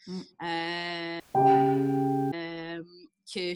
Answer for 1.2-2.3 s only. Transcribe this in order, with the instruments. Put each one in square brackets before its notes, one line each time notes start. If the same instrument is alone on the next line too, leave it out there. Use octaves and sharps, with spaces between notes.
[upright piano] C#3 G4 G5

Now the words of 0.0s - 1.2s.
Mm.